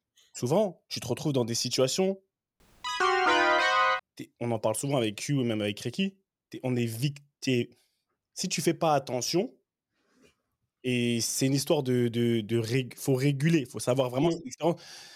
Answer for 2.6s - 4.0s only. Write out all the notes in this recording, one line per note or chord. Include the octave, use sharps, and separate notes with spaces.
B5 D#6 G#6
F#4 G4 C6 F6
D#4 F4 B4 G5 B5
C5 D#5 F#5 B5 C#6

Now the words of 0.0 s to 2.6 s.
souvent, tu te retrouves dans des situations,